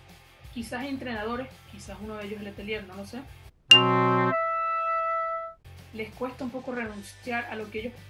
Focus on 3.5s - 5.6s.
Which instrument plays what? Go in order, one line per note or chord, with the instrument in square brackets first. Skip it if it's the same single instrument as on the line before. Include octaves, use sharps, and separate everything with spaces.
[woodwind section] B2 F#3 C4 [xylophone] F7
[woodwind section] E5